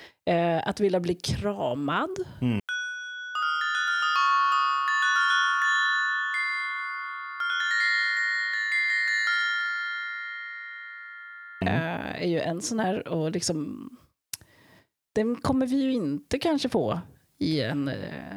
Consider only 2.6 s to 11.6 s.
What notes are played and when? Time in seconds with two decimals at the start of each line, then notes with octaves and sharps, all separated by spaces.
2.69 F#6
3.35 D#6
3.42 F6
3.61 A6
3.75 F#6
3.88 F6
4.02 D#6
4.16 C#6
4.52 D#6
4.88 A6
5.02 F#6
5.16 F6
5.30 F#6
5.62 A6
6.34 C7
7.40 F6
7.50 F#6
7.60 A6
7.71 A#6
7.80 C7
8.17 A#6
8.53 A6
8.72 C7
8.90 A#6
9.08 A6
9.27 F6